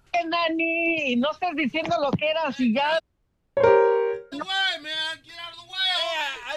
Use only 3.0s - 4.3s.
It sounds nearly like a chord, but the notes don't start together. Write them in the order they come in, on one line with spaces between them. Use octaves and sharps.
C#5 C5 A#4 G4